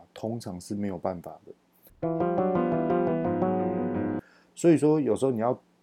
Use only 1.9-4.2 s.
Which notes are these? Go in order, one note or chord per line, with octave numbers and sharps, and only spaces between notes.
E3 F4
F3 G3
F#3 D4
F3 B3
E3 F4
F3 G3
E3 B3
G#2 F3
F#3 G#3
F3
B3
G#2